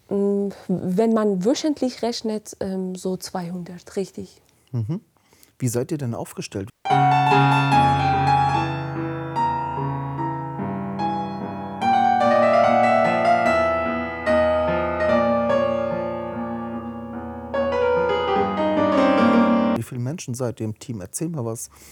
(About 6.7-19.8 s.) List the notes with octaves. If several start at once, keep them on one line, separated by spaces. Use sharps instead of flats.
G5
C#3 F#5
A5
A5
C#3 G#5
A5
F2 G#5
G5
C#3
G#5
G#5
E3 A5
E3
E2 A#5
C#3
E3 A#5
G2
E3 G#5
G2
A#2 G5
F#5
G5
A#2 D5
D#5
E5
F5
A#2 F#5
E5
F3 E5
F5
E2 E5
E2
E2 D#5
F3
D#5
A#2 D5
A#2 C#5
F3
A#2
E2
E2
E2 C#5
B4
A#4
F3
G#4
G4
G2 G#4
D#4
G2 D4
C#4
C4
G2 A#3
A#3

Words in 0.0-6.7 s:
Mm, wenn man wöchentlich rechnet, ähm, so 200, richtig. Mhm. Wie seid ihr denn aufgestellt?